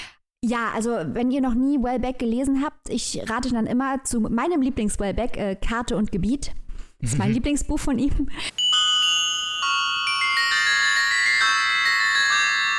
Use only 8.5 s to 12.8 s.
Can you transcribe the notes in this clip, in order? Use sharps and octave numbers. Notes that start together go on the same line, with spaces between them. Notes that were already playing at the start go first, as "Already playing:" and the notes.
F#7
D#6 F#6 G7
F#7
F7
C#6 F6
D7
C7
A#6
D#6 G6 A6
G#6
A6
A#6
B6
C7
C#6 E6 G6
A#6
A6
G#6
D6 G6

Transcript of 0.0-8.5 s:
Ja, also wenn ihr noch nie Wellbeck gelesen habt, ich rate dann immer zu meinem Lieblings-Wellbeck, äh, Karte und Gebiet. Das ist mein Lieblingsbuch von ihm.